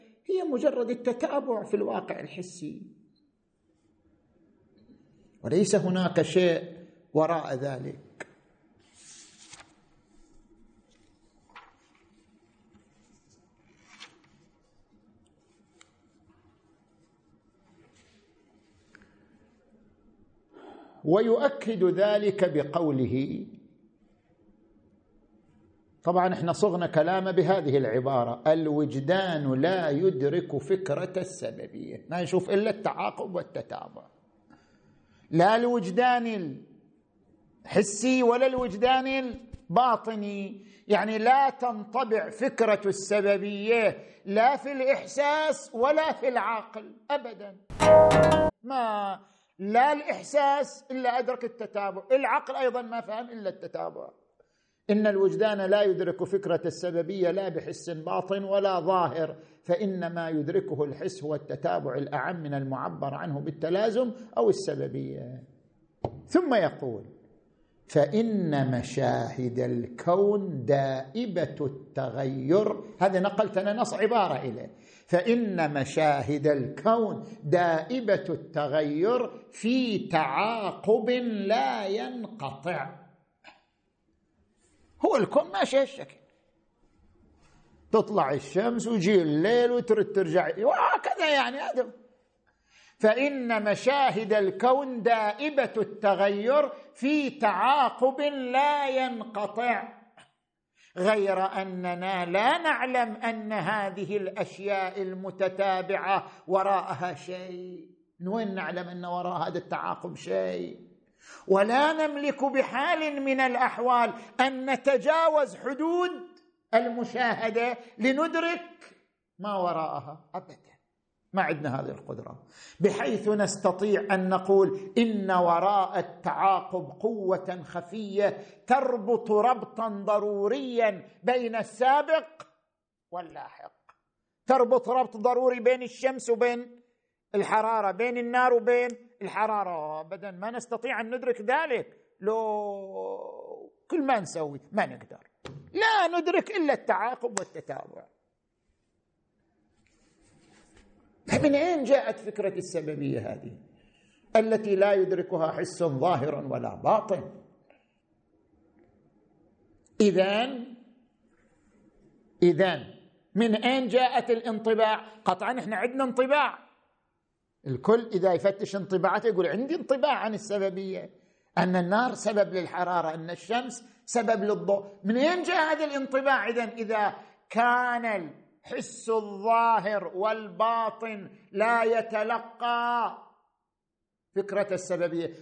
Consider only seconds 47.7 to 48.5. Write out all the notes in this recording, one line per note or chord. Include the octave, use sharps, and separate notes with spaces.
G#2 F3 G#3 B3 D#4
F#2 D#3 G3 F4
E4
D#4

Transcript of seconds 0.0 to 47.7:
هي مجرد التتابع في الواقع الحسي. وليس هناك شيء وراء ذلك. ويؤكد ذلك بقوله طبعا إحنا صغنا كلامه بهذه العبارة. الوجدان لا يدرك فكرة السببية. ما يشوف إلا التعاقب والتتابع. لا الوجدان الحسي ولا الوجدان الباطني. يعني لا تنطبع فكرة السببية لا في الإحساس ولا في العقل ابدا.